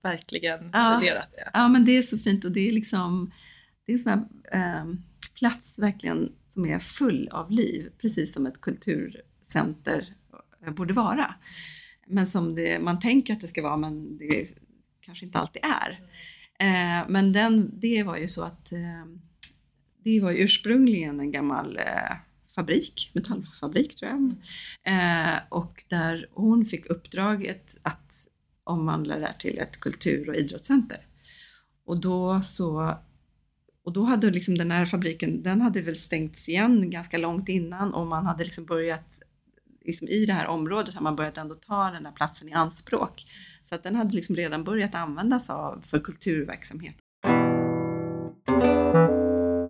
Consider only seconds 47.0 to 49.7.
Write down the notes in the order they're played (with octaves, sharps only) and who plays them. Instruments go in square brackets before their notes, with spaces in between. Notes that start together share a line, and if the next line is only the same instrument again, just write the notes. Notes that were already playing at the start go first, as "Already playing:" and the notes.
[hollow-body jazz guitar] G2 B2 E3
[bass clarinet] E2 [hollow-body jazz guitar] C3
[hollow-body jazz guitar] B3 D4
[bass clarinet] E3
F2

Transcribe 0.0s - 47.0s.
verkligen Ja. studerat det. Ja men det är så fint och det är liksom det är en sån här eh, plats verkligen som är full av liv, precis som ett kulturcenter Eh, borde vara. Men som det, man tänker att det ska vara men det kanske inte alltid är. Eh, men den, det var ju så att eh, det var ju ursprungligen en gammal eh, fabrik, metallfabrik tror jag. Eh, och där hon fick uppdraget att omvandla det här till ett kultur och idrottscenter. Och då så och då hade liksom den här fabriken, den hade väl stängts igen ganska långt innan och man hade liksom börjat, liksom i det här området har man börjat ändå ta den här platsen i anspråk. Så att den hade liksom redan börjat användas av för kulturverksamhet